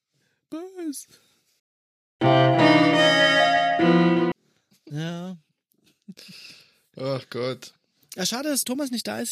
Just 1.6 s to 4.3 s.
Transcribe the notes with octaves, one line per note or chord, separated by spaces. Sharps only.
C3 E4 F5
E3 D4 D#4
C#4 D#5
F5 A#6
F3 B3 E4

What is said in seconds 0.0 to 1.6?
Was?